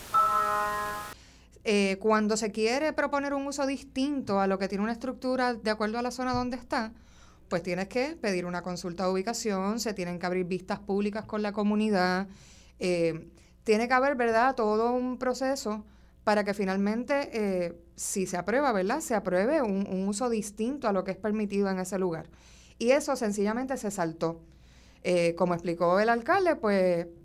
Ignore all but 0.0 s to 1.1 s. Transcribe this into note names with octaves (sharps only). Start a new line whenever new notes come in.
G#3 E6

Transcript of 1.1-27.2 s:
Eh, cuando se quiere proponer un uso distinto a lo que tiene una estructura de acuerdo a la zona donde está, pues tienes que pedir una consulta de ubicación, se tienen que abrir vistas públicas con la comunidad, eh, tiene que haber, ¿verdad?, todo un proceso para que finalmente, eh, si se aprueba, ¿verdad?, se apruebe un, uso distinto a lo que es permitido en ese lugar. Y eso sencillamente se saltó. Eh, como explicó el alcalde, pues